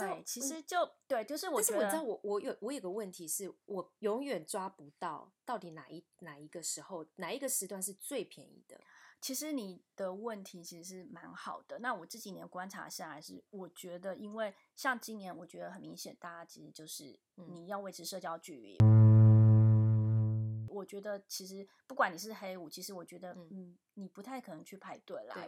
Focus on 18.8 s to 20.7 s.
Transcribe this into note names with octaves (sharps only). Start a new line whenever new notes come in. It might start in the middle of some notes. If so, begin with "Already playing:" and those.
Already playing: A2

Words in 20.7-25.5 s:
我觉得其实不管你是黑五，其实我觉得嗯嗯，你不太可能去排队啦。